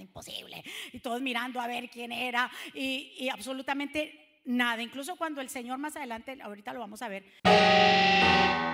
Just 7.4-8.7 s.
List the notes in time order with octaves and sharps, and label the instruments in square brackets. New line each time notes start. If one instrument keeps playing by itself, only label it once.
[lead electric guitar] F#3 G4 [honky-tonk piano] G#4 D#5 F#5
[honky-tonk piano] E2